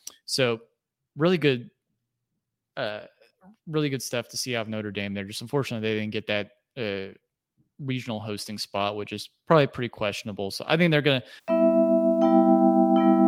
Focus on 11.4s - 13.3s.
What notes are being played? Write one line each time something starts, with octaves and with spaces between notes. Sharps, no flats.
G3 B3 E4 E5
G3 B3 E4 G5
G3 B3 E4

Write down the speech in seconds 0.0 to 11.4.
So really good, uh, really good stuff to see out of Notre Dame there. Just unfortunately, they didn't get that uh, regional hosting spot, which is probably pretty questionable. So I think they're gonna